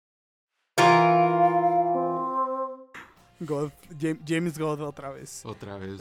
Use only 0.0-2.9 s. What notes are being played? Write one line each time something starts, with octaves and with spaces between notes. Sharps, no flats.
E3 F4 A#4 F5
C4